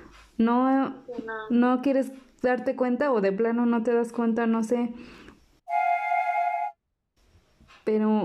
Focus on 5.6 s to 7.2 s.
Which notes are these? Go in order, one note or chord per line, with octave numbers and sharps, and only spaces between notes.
F5 F#5 G#5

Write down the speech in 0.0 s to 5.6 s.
no, no quieres darte cuenta o de plano no te das cuenta, no sé.